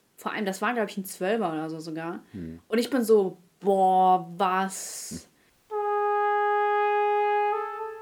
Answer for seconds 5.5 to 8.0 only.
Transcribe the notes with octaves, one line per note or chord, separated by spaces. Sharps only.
G#4
A4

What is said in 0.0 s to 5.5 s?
vor allem, das war, glaube ich, ein 12er oder so sogar. Und ich bin so, boah, was?